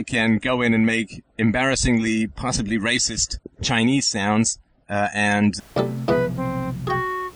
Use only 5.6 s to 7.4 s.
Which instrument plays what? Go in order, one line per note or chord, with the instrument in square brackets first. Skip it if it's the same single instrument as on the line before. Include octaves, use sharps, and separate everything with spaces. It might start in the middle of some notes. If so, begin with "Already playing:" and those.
[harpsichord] B1 G3 A4 [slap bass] C3 A3
[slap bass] F1 B1 F3 [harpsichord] G#2 E3 B3 [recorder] B4
[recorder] C4
[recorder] F#4 [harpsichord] G#4 G5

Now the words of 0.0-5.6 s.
can go in and make embarrassingly, possibly racist Chinese sounds, uh, and